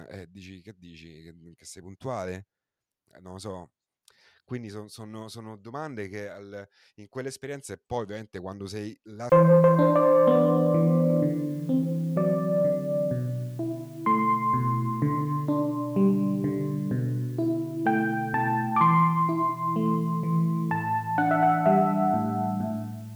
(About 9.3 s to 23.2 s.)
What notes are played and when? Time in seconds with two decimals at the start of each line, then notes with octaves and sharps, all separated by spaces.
9.32 E3 C5
9.64 C5
9.79 D4
9.96 D5
10.27 B3
10.74 E3
11.22 D3
11.69 C4
12.16 F#3 D5
12.64 D3
13.11 B2
13.59 E4
14.06 A3 C6
14.53 B2
15.02 D3
15.48 D4
15.96 G3
16.44 D3
16.91 B2
17.38 E4
17.86 A3 G5
18.33 B2 A5
18.76 D6
18.81 E3 C6
19.29 E4
19.76 A3
20.23 E3
20.71 A2 A5
21.18 D4 F#5
21.31 E5
21.43 F#5
21.66 G3 E5
22.14 A2
22.60 A2